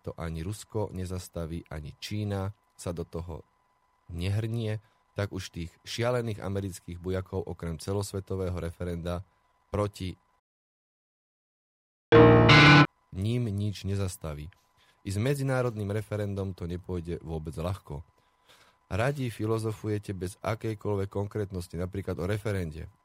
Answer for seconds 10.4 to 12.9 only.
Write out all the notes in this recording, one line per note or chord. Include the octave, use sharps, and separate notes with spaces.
D#1 A#1 D#4 A#4
D3 E3
C7 D7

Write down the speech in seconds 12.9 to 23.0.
ním nič nezastaví. I s medzinárodným referendum to nepôjde vôbec ľahko. Radi filozofujete bez akejkoľvek konkrétnosti, napríklad o referende,